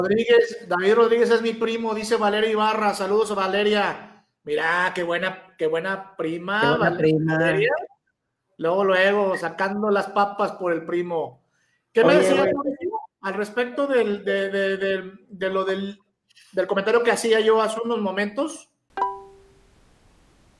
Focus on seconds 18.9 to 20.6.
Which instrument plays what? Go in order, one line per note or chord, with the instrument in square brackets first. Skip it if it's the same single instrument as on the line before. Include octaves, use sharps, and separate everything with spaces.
[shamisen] G4 B5